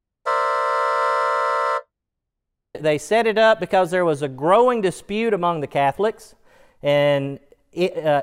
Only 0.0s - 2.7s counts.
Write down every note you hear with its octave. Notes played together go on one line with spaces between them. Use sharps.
A#4 C5 D5 E5